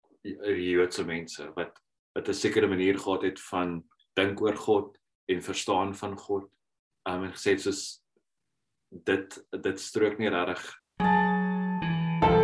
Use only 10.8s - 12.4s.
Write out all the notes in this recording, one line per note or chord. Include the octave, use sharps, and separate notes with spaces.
F#3 G#4 A5
E3
B1 E2 F3 G3 A4 C5 G5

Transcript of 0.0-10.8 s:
hierdie Joodse mense wat wat 'n sekere manier gehad het van dink oor God en verstaan van God. Um, en gesê soos dit dit strook nie regtig